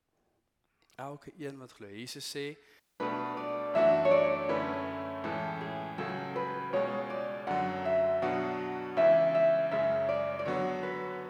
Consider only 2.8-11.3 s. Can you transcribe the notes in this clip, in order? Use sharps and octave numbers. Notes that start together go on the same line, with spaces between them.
B2 A3 D4 B4
D5
F#2 E3 A3 D4 F#4 E5
C#5
D5
F#2 D3 A3 C#4 E4 B4
A2 E3 G#3 C#4 A4
G#4
C#2 C#3 F#3 A4
B4
C#2 B2 G#3 C#5
D5
F#2 D3 F#3 F#5
E5
B2 F#3 B3 D4 F#4 F#5
C#2 C#3 E3 E5
E5
F#2 C#3 G#3 C#4 E5
D5
D5
D3 F#3 B3 F#4 C#5
B4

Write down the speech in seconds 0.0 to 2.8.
Elke een wat glo. Jesus sê